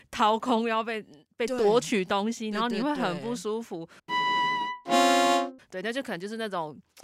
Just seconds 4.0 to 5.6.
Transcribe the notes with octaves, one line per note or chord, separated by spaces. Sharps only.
B5
C4 C#4 F4